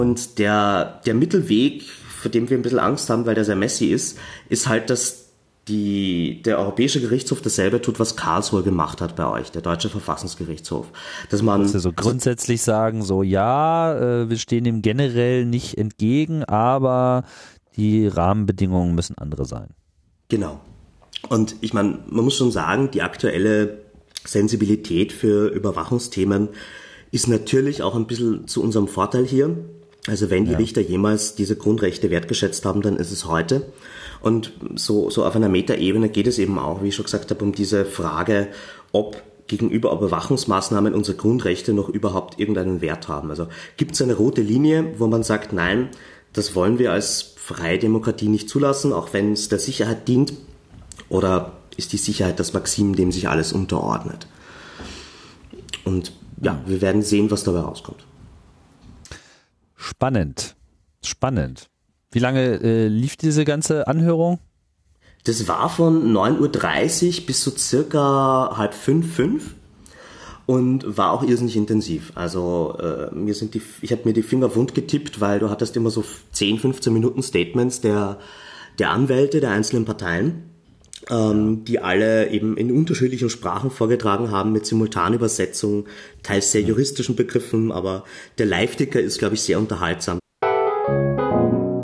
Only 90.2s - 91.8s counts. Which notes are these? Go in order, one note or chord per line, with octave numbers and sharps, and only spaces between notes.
G4 A4 B4 E5 F#5 G5
G#4
C#2 C#5
C4 G#4 B4
F2 A#2 G#3 B3
F#2 B2